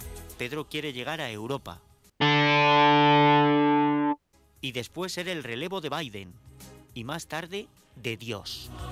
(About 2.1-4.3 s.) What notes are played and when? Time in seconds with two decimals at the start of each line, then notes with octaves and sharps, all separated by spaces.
2.22 D4 A4